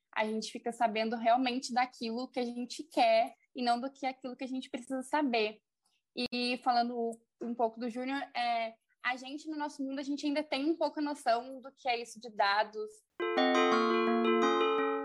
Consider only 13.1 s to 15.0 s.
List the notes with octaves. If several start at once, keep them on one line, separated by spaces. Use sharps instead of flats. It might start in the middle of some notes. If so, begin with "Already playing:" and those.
F4 A4
C4 D#5 F#5
F4 A4 C6 D#6
A#3 C#6 F6
F4 A4
A#3
F4 A4
C#4 C6 D#6
A4
C#4